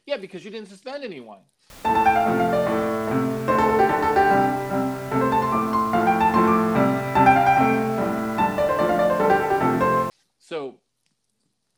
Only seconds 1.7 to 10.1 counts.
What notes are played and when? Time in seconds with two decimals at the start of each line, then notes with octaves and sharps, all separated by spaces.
1.85 A3 A5
1.89 A2
1.95 A5
2.06 G5
2.16 F5
2.26 C3 F3 A3
2.40 F5
2.53 D5
2.66 A2 A3
3.07 C3 A3
3.48 D3 A3 C5
3.58 A4
3.69 A4
3.79 G4
3.89 D3 A3 A4
4.02 A4
4.16 G4
4.30 C3 G3
4.70 C3 G3
5.11 C3 A3 A4
5.21 C5
5.32 A5
5.42 C6
5.52 A2 A3 D6
5.73 C6
5.93 A2 F3 A3 F5
6.07 G5
6.21 A5
6.34 A2 F3 A3 C6
6.47 D6
6.75 C3 G3
7.15 C3 G3 A5
7.26 G5
7.36 F5
7.46 G5
7.57 C3 A3
7.98 A2 G3
8.38 D3 G3 A5
8.58 D5
8.69 C5
8.79 D3 F3 A3 D5
8.89 F5
8.99 D5
9.10 C5
9.20 D3 G3 A4
9.30 G4
9.39 A4
9.50 G4
9.61 C3 F3 A3 A4
9.81 C5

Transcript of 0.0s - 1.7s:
Yeah, because you didn't suspend anyone.